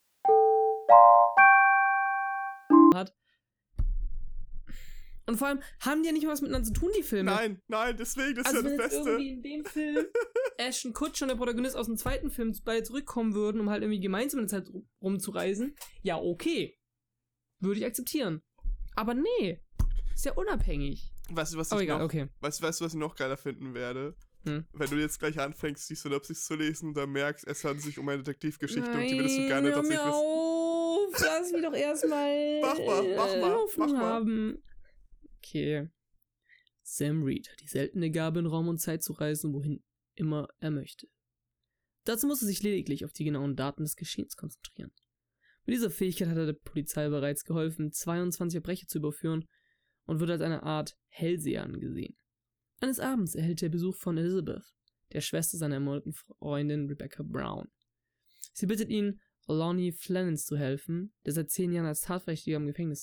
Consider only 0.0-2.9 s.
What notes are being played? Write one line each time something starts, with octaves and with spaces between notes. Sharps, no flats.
A4 G5
D5 F5 G#5 A#5 C6
G5 C#6 G6 D7
D4 E4 C6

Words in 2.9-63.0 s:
hat. Und vor allem haben die ja nicht mal was miteinander zu tun, die Filme. Nein, nein, deswegen, das also ist ja das Beste. irgendwie in dem Film Ashton Kutcher und der Protagonist aus dem zweiten Film beide zurückkommen würden, um halt irgendwie gemeinsam in der Zeit rumzureisen, ja, okay würde ich akzeptieren. Aber nee, ist ja unabhängig. Weißt du, was ich egal, noch, okay. weißt, was ich noch geiler finden werde? Hm. Wenn du jetzt gleich anfängst, die Synopsis zu lesen, dann merkst, es handelt sich um eine Detektivgeschichte Nein, und die würdest du gerne tatsächlich wissen. Auf, lass mich doch erstmal mach mal, mach mal, mach mal. haben. Okay. Sam Reed hat die seltene Gabe, in Raum und Zeit zu reisen, wohin immer er möchte. Dazu muss er sich lediglich auf die genauen Daten des Geschehens konzentrieren. Mit dieser Fähigkeit hat er der Polizei bereits geholfen, 22 Verbrecher zu überführen und wird als eine Art Hellseher angesehen. Eines Abends erhält er Besuch von Elizabeth, der Schwester seiner ermordeten Freundin Rebecca Brown. Sie bittet ihn, Lonnie Flannens zu helfen, der seit zehn Jahren als Tatverdächtiger im Gefängnis